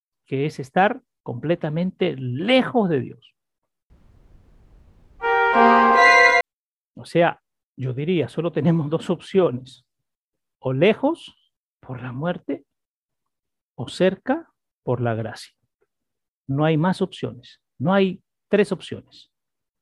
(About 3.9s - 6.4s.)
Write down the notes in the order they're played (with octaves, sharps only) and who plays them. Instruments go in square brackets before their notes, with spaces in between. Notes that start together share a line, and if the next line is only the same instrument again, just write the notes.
[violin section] G4 [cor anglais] A#4
[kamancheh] A#3 [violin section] G4 G#4 [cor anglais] C5
[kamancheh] B4 F5 [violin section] B6 C7